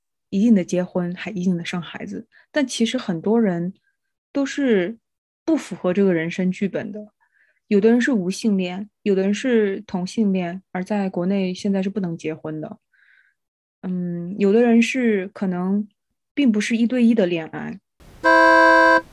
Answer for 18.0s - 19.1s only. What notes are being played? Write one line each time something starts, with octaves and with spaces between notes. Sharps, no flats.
E4 C5